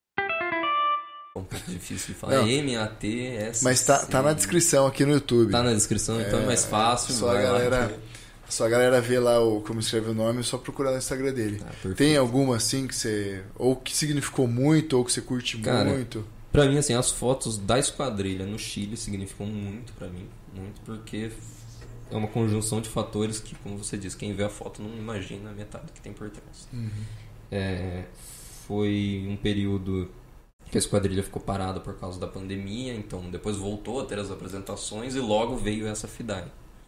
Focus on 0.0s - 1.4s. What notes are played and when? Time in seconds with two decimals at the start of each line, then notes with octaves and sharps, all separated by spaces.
0.18 G4
0.29 E5
0.41 F4
0.52 E4
0.63 D5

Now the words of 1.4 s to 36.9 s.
é um pouco difícil de falar. M-A-T-S. Mas tá, tá na descrição aqui no YouTube. Tá na descrição, então é mais fácil. Só a lá galera, só a galera vê lá o, como escreve o nome, é só procurar no Instagram dele. Ah. Tem alguma assim que você. Ou que significou muito, ou que você curte Cara, muito. Pra mim, assim, as fotos da esquadrilha no Chile significam muito pra mim. Muito porque é uma conjunção de fatores que, como você disse, quem vê a foto não imagina a metade que tem por trás. É, foi um período que a esquadrilha ficou parada por causa da pandemia, então depois voltou a ter as apresentações e logo veio essa FIDAI.